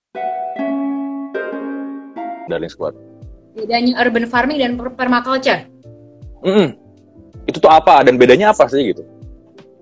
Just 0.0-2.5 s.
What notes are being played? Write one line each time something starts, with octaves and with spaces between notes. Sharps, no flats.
B4 E5 F#5
C#4 E5
G#4 A#4 C5 D#5
C#4
E4 F5 A#5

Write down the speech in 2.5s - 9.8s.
dari squad bedanya urban farming dan permaculture mm -mm itu tuh apa dan bedanya apa sih gitu?